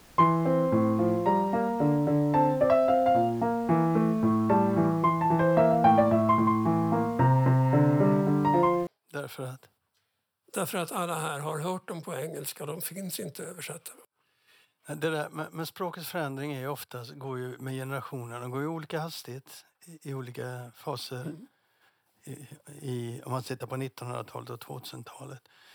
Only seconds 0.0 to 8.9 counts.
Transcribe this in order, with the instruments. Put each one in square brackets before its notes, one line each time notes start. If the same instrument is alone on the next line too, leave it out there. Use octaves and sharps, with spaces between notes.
[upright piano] E3 C6
C4
A2
F3
G3 A#5
A#3
D3
D3
C4 A5
C4 D5
E5
C4 F5
F5
A#2
A#3
E3
A3
A2
G3 A5
E3
E3 C6
A5
E3
C5
A#3 E5
F5
A2 G5
D5
A2 E5
C6
A2
C6
E3
A#3
C3 A#5
C3
D3
G3
D3
A#5
F3
C6